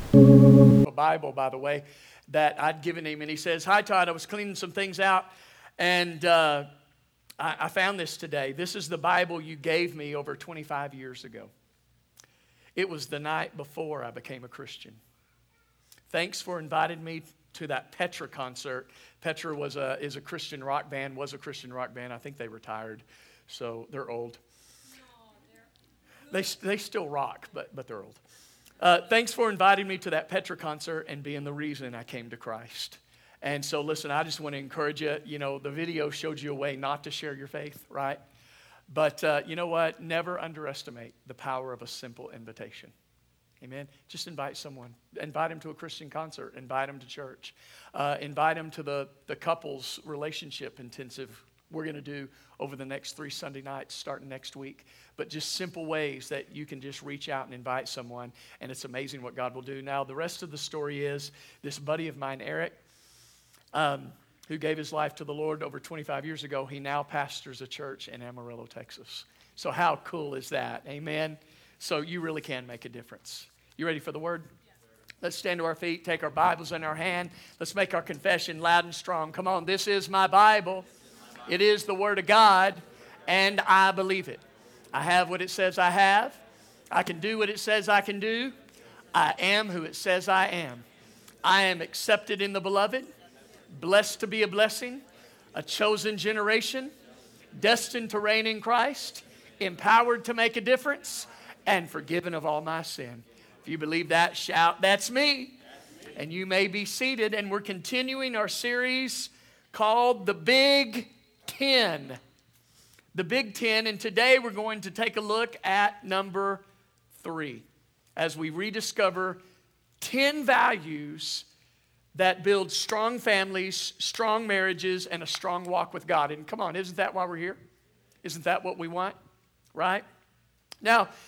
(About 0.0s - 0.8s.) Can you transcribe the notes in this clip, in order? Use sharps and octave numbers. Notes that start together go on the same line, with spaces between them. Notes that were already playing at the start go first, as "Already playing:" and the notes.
C3 G#3 C#4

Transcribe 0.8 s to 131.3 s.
a Bible, by the way, that I'd given him. And he says, Hi, Todd. I was cleaning some things out, and uh, I, I found this today. This is the Bible you gave me over 25 years ago. It was the night before I became a Christian. Thanks for inviting me to that Petra concert. Petra was a, is a Christian rock band, was a Christian rock band. I think they retired, so they're old. They, they still rock, but, but they're old. Uh, thanks for inviting me to that Petra concert and being the reason I came to Christ. And so, listen, I just want to encourage you. You know, the video showed you a way not to share your faith, right? But uh, you know what? Never underestimate the power of a simple invitation. Amen. Just invite someone. Invite them to a Christian concert. Invite them to church. Uh, invite them to the, the couples relationship intensive we're going to do over the next three Sunday nights starting next week. But just simple ways that you can just reach out and invite someone. And it's amazing what God will do. Now, the rest of the story is this buddy of mine, Eric, um, who gave his life to the Lord over 25 years ago, he now pastors a church in Amarillo, Texas. So, how cool is that? Amen. So, you really can make a difference. You ready for the word? Let's stand to our feet, take our Bibles in our hand. Let's make our confession loud and strong. Come on, this is my Bible. It is the Word of God, and I believe it. I have what it says I have. I can do what it says I can do. I am who it says I am. I am accepted in the beloved, blessed to be a blessing, a chosen generation, destined to reign in Christ, empowered to make a difference, and forgiven of all my sin. If you believe that, shout, That's me. And you may be seated. And we're continuing our series called The Big Ten. The Big Ten. And today we're going to take a look at number three as we rediscover 10 values that build strong families, strong marriages, and a strong walk with God. And come on, isn't that why we're here? Isn't that what we want? Right? Now,